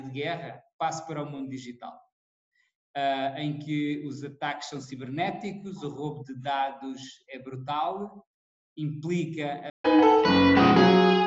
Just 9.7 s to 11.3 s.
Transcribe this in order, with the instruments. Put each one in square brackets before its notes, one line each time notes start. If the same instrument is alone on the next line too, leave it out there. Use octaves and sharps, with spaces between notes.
[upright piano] D#4 B4 G#5
A4 F#5
[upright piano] F#1 F#2 [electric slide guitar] B4
[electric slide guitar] B2 F3 G#3 [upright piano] F#5 D#6
[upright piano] F#3 F4 [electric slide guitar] G#4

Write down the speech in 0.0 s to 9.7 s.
de guerra passe para o mundo digital, uh, em que os ataques são cibernéticos, o roubo de dados é brutal, implica,